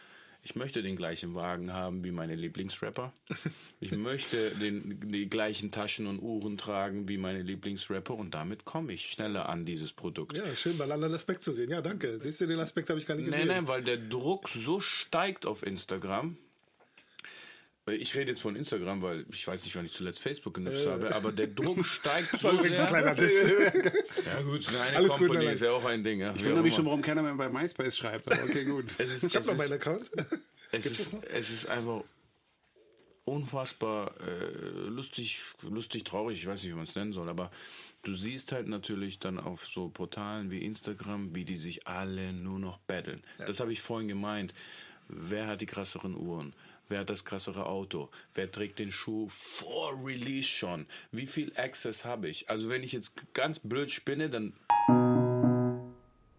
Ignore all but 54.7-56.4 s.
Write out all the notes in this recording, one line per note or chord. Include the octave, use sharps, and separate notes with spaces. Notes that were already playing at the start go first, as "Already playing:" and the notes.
Already playing: G#5 A#5
B2
B2
B2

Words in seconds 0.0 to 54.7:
ich möchte den gleichen Wagen haben wie meine Lieblingsrapper. Ich möchte den, die gleichen Taschen und Uhren tragen wie meine Lieblingsrapper und damit komme ich schneller an dieses Produkt. Ja, schön, mal einen anderen Aspekt zu sehen. Ja, danke. Siehst du, den Aspekt habe ich gar nicht gesehen. Nein, nein, weil der Druck so steigt auf Instagram. Ich rede jetzt von Instagram, weil ich weiß nicht, wann ich zuletzt Facebook genutzt äh. habe, aber der Druck steigt so sehr. Ein kleiner Diss. ja gut, eine Alles Company gut, ist ja auch ein Ding. Ja. Ich wundere mich schon, warum keiner mehr bei MySpace schreibt. Aber okay, gut. Es ist, ich habe noch meinen Account. Es ist, es ist einfach unfassbar äh, lustig, lustig, traurig, ich weiß nicht, wie man es nennen soll, aber du siehst halt natürlich dann auf so Portalen wie Instagram, wie die sich alle nur noch battlen. Ja. Das habe ich vorhin gemeint. Wer hat die krasseren Uhren? Wer hat das krassere Auto? Wer trägt den Schuh vor Release schon? Wie viel Access habe ich? Also wenn ich jetzt ganz blöd spinne, dann,